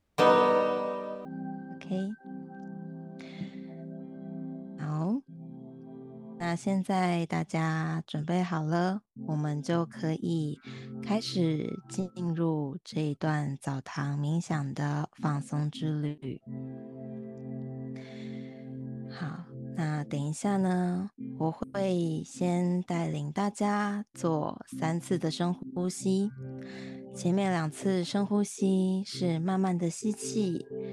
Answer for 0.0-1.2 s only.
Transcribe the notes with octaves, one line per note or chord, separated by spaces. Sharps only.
G3 B3 D#4